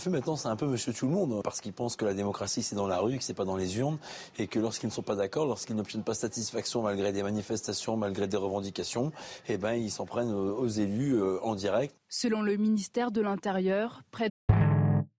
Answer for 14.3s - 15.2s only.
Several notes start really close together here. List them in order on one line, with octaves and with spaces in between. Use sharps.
G#2 E3 G#3 D3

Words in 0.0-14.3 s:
fait. Maintenant, c'est un peu monsieur tout le monde, parce qu'ils pensent que la démocratie, c'est dans la rue, que c'est pas dans les urnes, et que lorsqu'ils ne sont pas d'accord, lorsqu'ils n'obtiennent pas satisfaction malgré des manifestations, malgré des revendications, eh ben, ils s'en prennent aux élus euh, en direct. Selon le ministère de l'Intérieur, près